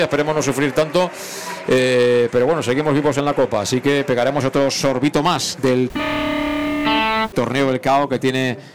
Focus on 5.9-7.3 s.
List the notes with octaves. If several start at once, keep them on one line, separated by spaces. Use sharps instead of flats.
D4 D#5
A3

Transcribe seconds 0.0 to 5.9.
Esperemos no sufrir tanto. Eh, pero bueno, seguimos vivos en la Copa, así que pegaremos otro sorbito más del